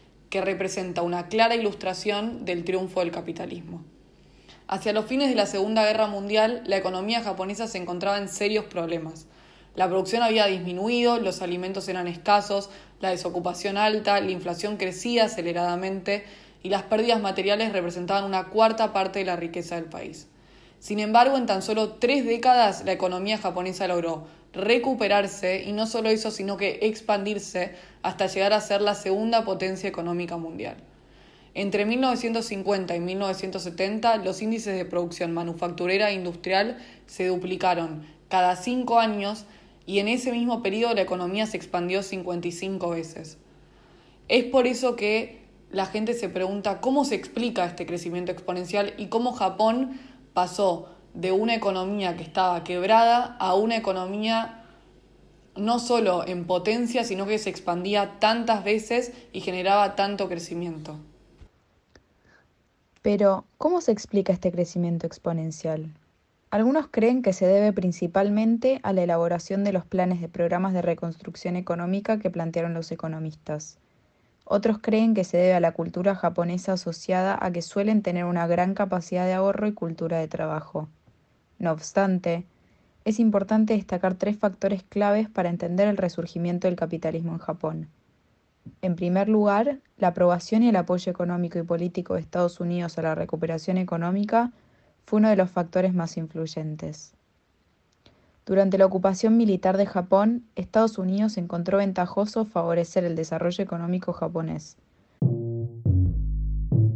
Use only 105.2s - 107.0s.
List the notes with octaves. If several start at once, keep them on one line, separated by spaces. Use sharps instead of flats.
A#2
F#2
G#1
A2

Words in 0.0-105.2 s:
que representa una clara ilustración del triunfo del capitalismo. Hacia los fines de la Segunda Guerra Mundial, la economía japonesa se encontraba en serios problemas. La producción había disminuido, los alimentos eran escasos, la desocupación alta, la inflación crecía aceleradamente y las pérdidas materiales representaban una cuarta parte de la riqueza del país. Sin embargo, en tan solo tres décadas la economía japonesa logró recuperarse y no solo eso, sino que expandirse hasta llegar a ser la segunda potencia económica mundial. Entre 1950 y 1970, los índices de producción manufacturera e industrial se duplicaron cada cinco años y en ese mismo periodo la economía se expandió 55 veces. Es por eso que la gente se pregunta cómo se explica este crecimiento exponencial y cómo Japón pasó de una economía que estaba quebrada a una economía no solo en potencia, sino que se expandía tantas veces y generaba tanto crecimiento. Pero, ¿cómo se explica este crecimiento exponencial? Algunos creen que se debe principalmente a la elaboración de los planes de programas de reconstrucción económica que plantearon los economistas. Otros creen que se debe a la cultura japonesa asociada a que suelen tener una gran capacidad de ahorro y cultura de trabajo. No obstante, es importante destacar tres factores claves para entender el resurgimiento del capitalismo en Japón. En primer lugar, la aprobación y el apoyo económico y político de Estados Unidos a la recuperación económica fue uno de los factores más influyentes. Durante la ocupación militar de Japón, Estados Unidos encontró ventajoso favorecer el desarrollo económico japonés.